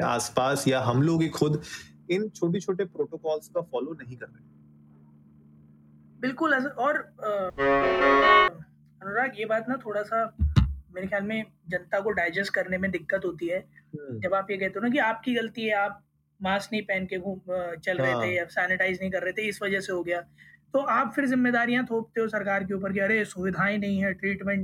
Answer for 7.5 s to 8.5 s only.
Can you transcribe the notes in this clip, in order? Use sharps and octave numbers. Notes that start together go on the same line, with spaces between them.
C#3
F#3 A3 C4
C#3
G#3 D#4 F#4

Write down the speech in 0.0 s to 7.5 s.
आसपास या हम लोग ही खुद इन छोटे छोटे प्रोटोकॉल्स का फॉलो नहीं कर रहे। बिल्कुल और